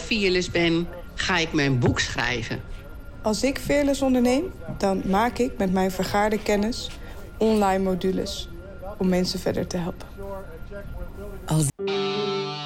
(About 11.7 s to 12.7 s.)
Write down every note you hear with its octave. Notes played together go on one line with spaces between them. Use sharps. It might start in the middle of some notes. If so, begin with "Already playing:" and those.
G3
D#3
D3 G3
G#3
G3